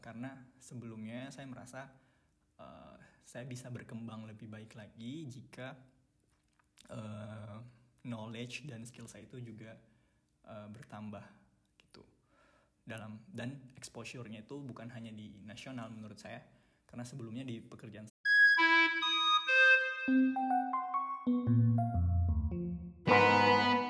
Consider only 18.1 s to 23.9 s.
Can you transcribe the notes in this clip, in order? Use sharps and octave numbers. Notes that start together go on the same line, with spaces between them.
G#6
E4
D#6
C5
C4
G5
F#5
C6
C#6
B3
A#2
F5
F2
D2
F3
G#2 B3 A#4 B4